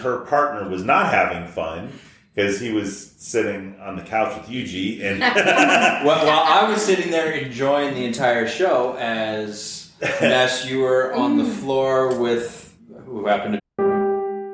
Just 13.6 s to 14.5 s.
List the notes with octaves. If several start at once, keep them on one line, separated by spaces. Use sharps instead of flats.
G#3 G4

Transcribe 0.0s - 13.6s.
her partner was not having fun because he was sitting on the couch with Yuji, and well, while I was sitting there enjoying the entire show, as Ness, you were on the floor with who happened to